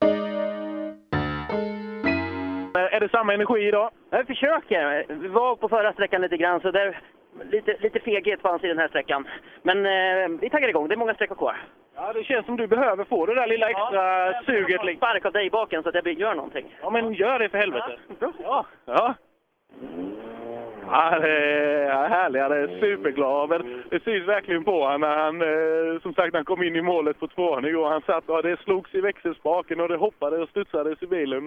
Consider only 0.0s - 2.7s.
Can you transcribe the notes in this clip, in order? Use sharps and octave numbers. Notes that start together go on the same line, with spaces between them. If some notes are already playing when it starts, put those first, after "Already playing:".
G#3 D#4 D5
D2 A6
G#3 A4
F#2 E4 B6 D#7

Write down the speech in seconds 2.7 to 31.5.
Är, det samma energi idag? Jag försöker. Vi var på förra sträckan lite grann, så det är lite, lite feghet fanns i den här sträckan. Men eh, vi taggar igång. Det är många sträckor kvar. Ja, det känns som du behöver få det där lilla extra suget. liksom. Spark av dig i baken så att jag gör någonting. Ja, men gör det för helvete. Ja. ja. Ja, det är härligt. Han är superglad. Men det syns verkligen på honom när han, eh, som sagt, han kom in i målet på tvåan igår. Han satt och det slogs i växelspaken och det hoppade och studsades i bilen.